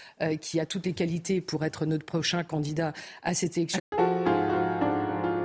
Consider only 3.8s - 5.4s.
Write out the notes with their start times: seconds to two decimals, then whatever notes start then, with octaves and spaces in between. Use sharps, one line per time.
3.92 G#4
3.98 F3 F#4 A4
4.26 G#2 F4 G#4
4.49 F#4
4.53 F3 F4
4.81 G#2 D4
5.09 F3
5.24 F4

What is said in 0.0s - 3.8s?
euh, qui a toutes les qualités pour être notre prochain candidat à cette élection.